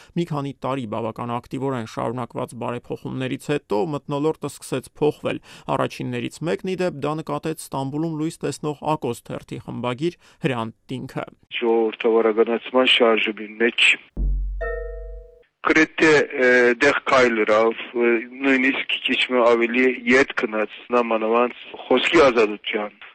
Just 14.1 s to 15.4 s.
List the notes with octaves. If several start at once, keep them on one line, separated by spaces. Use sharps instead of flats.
F#1
A#4 B4 E5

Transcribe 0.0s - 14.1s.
մի քանի տարի բավական ակտիվորեն շարունակված բարեփոխումներից հետո մտնոլորտը սկսեց փոխվել։ Առաջիններից մեկն ի դեպ դա նկատեց Ստամբուլում լույս տեսնող Ակոս թերթի խմբագիր Հրանտ Տինքը։ Ժողովրդավարականացման շարժումի մեջ